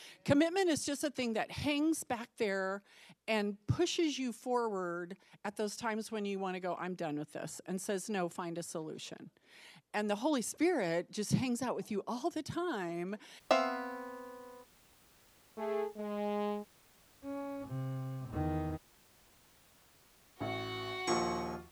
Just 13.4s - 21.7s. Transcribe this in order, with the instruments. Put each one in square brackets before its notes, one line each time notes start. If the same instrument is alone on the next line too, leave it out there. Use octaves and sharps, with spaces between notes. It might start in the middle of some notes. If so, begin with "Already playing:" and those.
[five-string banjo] B3 C4 E5 F5
[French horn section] A3 G#4
G#3
[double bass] C#4
C3
E2 D#3
[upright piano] A1 [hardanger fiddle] F#4 F#5
[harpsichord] A#1 D#2 C#6 [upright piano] F4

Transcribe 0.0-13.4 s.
Commitment is just a thing that hangs back there and pushes you forward at those times when you want to go, I'm done with this, and says, No, find a solution. And the Holy Spirit just hangs out with you all the time